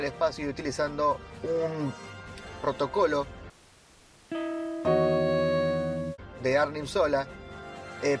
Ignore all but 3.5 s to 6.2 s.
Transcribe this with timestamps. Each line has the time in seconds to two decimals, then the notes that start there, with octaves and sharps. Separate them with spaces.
4.32 E4 D#5
4.85 E2 D#3 F#4 C#5 D#5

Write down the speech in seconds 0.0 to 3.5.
al espacio utilizando un protocolo